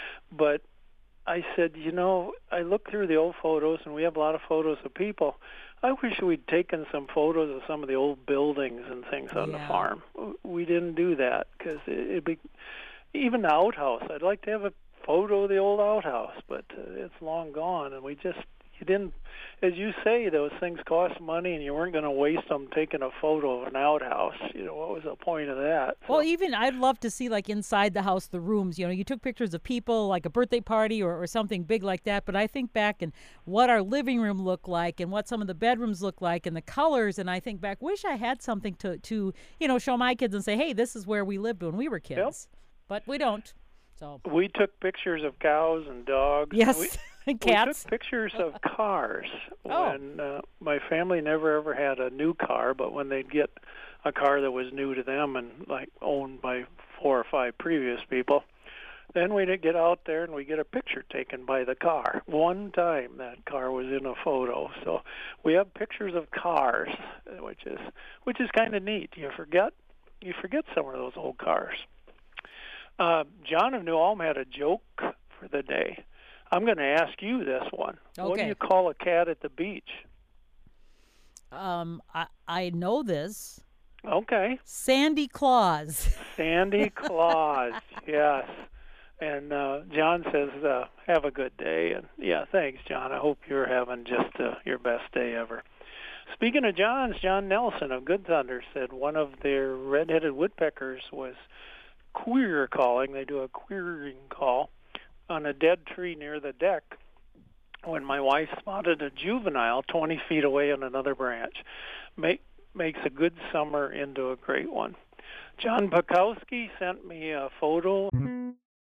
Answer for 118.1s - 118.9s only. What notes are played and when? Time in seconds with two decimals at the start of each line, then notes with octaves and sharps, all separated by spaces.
118.13 B2
118.19 C#3
118.25 B3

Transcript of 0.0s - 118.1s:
but I said, you know, I looked through the old photos, and we have a lot of photos of people. I wish we'd taken some photos of some of the old buildings and things on the farm. We didn't do that because it, it'd be even the outhouse. I'd like to have a photo of the old outhouse, but uh, it's long gone, and we just you didn't. As you say, those things cost money, and you weren't going to waste them taking a photo of an outhouse. You know what was the point of that? Well, even I'd love to see like inside the house, the rooms. You know, you took pictures of people, like a birthday party or, or something big like that. But I think back and what our living room looked like, and what some of the bedrooms looked like, and the colors. And I think back, wish I had something to to you know show my kids and say, hey, this is where we lived when we were kids. But we don't. So we took pictures of cows and dogs. yes, We, cats. We took pictures of cars Oh. when uh, my family never ever had a new car, but when they'd get a car that was new to them and like owned by four or five previous people, then we'd get out there and we get a picture taken by the car. One time that car was in a photo, so we have pictures of cars, which is which is kind of neat. You forget you forget some of those old cars. Uh, John of New Ulm had a joke for the day. I'm going to ask you this one. What do you call a cat at the beach? Um, I I know this. Okay, Sandy Claus. Sandy Claus. yes. And uh, John says, uh, "Have a good day." And yeah, thanks, John. I hope you're having just uh, your best day ever. Speaking of Johns, John Nelson of Good Thunder said one of their red-headed woodpeckers was queer calling. They do a queering call on a dead tree near the deck when my wife spotted a juvenile 20 feet away on another branch. Make, makes a good summer into a great one. John Bukowski sent me a photo.